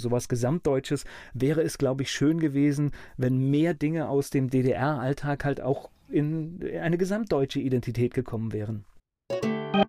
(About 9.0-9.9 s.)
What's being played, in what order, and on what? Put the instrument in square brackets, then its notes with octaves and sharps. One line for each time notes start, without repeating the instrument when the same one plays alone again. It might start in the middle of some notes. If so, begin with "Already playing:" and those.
[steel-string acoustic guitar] F#4 C#5
D3 A3 G4
[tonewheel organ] G3 D#5 G5